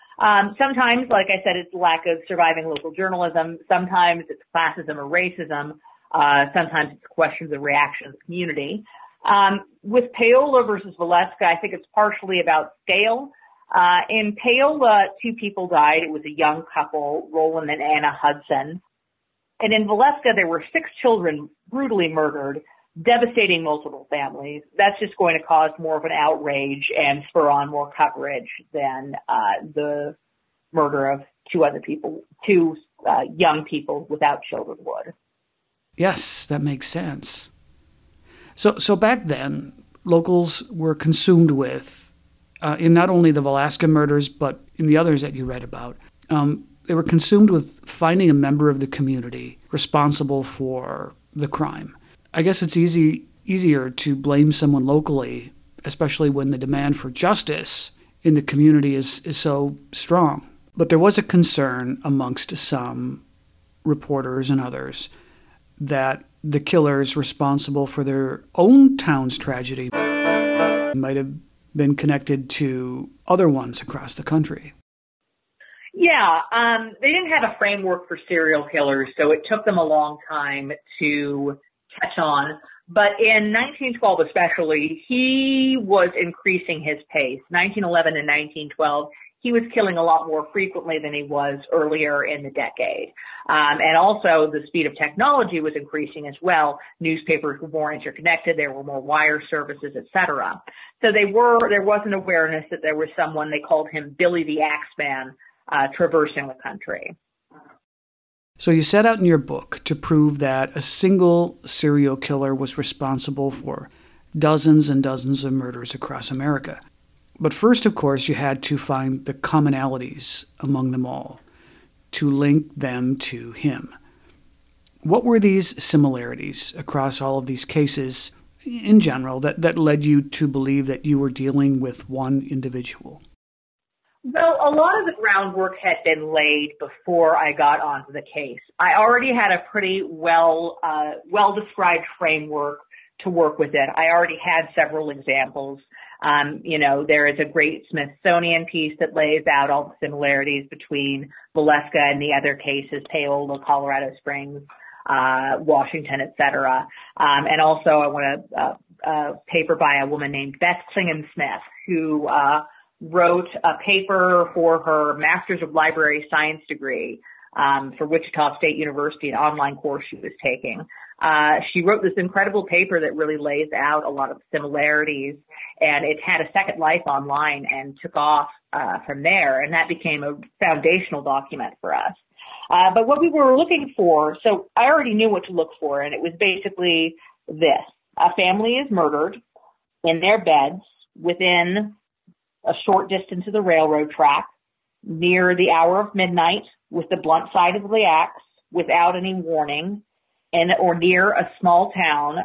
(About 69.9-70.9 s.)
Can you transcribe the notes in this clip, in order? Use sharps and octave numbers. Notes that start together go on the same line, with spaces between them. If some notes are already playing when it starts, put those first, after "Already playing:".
A2 E3 A3 D4
A2 E3 A3
A2 E3 A3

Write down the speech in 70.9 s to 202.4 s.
might have been connected to other ones across the country. Yeah, um, they didn't have a framework for serial killers, so it took them a long time to catch on. But in 1912 especially, he was increasing his pace. 1911 and 1912, he was killing a lot more frequently than he was earlier in the decade. Um, and also the speed of technology was increasing as well. Newspapers were more interconnected. There were more wire services, etc. So they were, there was an awareness that there was someone, they called him Billy the Axeman, uh, traversing the country. So you set out in your book to prove that a single serial killer was responsible for dozens and dozens of murders across America. But first, of course, you had to find the commonalities among them all to link them to him. What were these similarities across all of these cases in general that, that led you to believe that you were dealing with one individual? Well, a lot of the groundwork had been laid before I got onto the case. I already had a pretty well, uh, well described framework to work with it. I already had several examples. Um, you know, there is a great Smithsonian piece that lays out all the similarities between Villisca and the other cases, Paola, Colorado Springs, uh, Washington, et cetera. Um, and also I want a, a, a paper by a woman named Beth Klingensmith, who, uh, wrote a paper for her Master's of Library Science degree um, for Wichita State University, an online course she was taking. Uh, she wrote this incredible paper that really lays out a lot of similarities, and it had a second life online and took off uh, from there, and that became a foundational document for us. Uh, but what we were looking for, so I already knew what to look for, and it was basically this: a family is murdered in their beds within a short distance of the railroad track near the hour of midnight with the blunt side of the axe without any warning and or near a small town